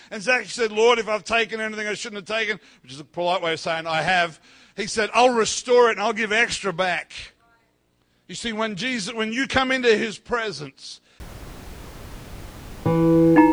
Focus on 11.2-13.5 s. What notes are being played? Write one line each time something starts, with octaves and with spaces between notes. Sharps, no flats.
E3
D#4 G5 A#5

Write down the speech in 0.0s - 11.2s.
And Zacchaeus said, Lord, if I've taken anything I shouldn't have taken, which is a polite way of saying I have, he said, I'll restore it and I'll give extra back. You see, when Jesus, when you come into his presence,